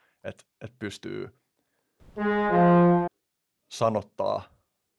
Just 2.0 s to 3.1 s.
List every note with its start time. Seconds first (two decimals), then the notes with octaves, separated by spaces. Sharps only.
2.18 G#3
2.50 F3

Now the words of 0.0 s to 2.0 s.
että, että pystyy